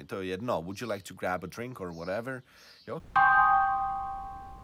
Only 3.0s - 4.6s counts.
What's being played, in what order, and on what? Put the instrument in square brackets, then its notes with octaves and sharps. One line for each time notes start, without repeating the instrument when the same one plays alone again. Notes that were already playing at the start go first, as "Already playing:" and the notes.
[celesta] G5 G#5 C6 C#6 D#6 G6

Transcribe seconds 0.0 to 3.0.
to jedno, would you like to grab a drink or whatever, jo,